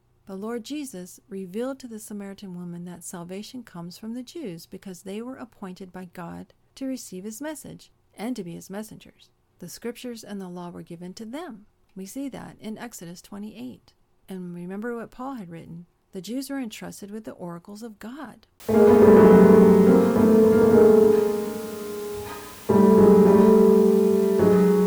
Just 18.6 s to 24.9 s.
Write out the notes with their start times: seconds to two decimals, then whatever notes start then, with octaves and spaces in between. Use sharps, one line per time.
18.69 A3
18.74 G#3 A#3
18.87 A3 B3
19.02 G3 A3
19.16 F#3 G#3
19.30 A3 B3
19.87 A#3 C4
20.16 A3 B3
20.44 B3
20.53 A#3
20.61 A3
20.71 G#3 A#3
22.69 G3 A3
22.98 F#3 G#3
23.25 G3 A3
24.38 F#3 G#3